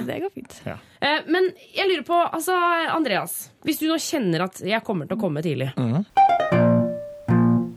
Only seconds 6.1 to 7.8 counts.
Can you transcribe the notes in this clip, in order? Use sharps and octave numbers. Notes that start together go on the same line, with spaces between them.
G5
F5
D#5
A#2 F3 D5
A#2 F3